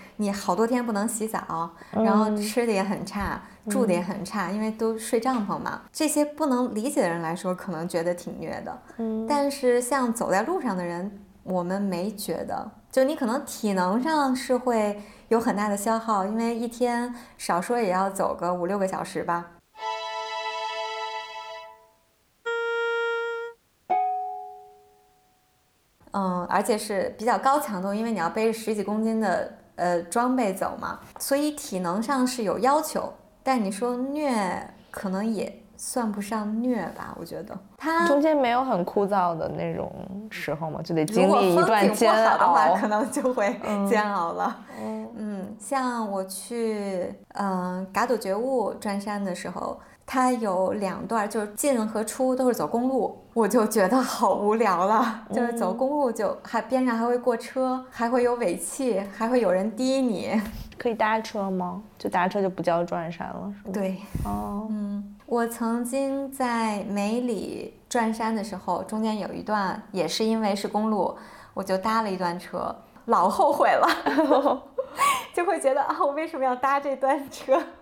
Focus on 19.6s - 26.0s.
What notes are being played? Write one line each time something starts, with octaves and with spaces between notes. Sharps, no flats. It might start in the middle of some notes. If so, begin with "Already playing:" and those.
A4 E5 B5
A#4
G#4 F#5 G#5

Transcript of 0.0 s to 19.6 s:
你好多天不能洗澡，然后吃的也很差，住的也很差，因为都睡帐篷嘛。这些不能理解的人来说，可能觉得挺虐的。嗯，但是像走在路上的人，我们没觉得。就你可能体能上是会有很大的消耗，因为一天少说也要走个五六个小时吧。